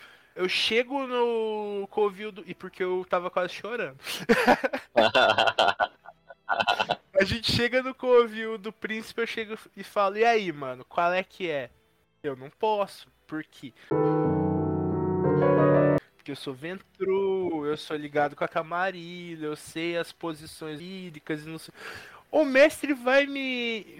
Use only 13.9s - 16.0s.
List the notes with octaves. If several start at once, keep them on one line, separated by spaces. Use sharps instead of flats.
D#3 A4 B4
F#2
F#3
F#3
D3 A#4 C5
B4 C#5
D3 C#5 D#5
D5 E5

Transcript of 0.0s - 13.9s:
Eu chego no Covil do. E porque eu tava quase chorando. A gente chega no Covil do Príncipe, eu chego e falo, e aí, mano, qual é que é? Eu não posso. Por quê?